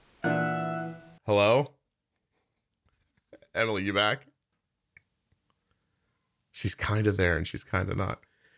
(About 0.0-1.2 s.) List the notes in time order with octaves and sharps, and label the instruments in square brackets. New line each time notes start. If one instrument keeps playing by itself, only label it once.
[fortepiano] A#2 D4 [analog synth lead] E3 [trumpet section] E5 [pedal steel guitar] F#5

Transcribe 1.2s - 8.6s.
Hello? Emily, you back? She's kind of there and she's kind of not.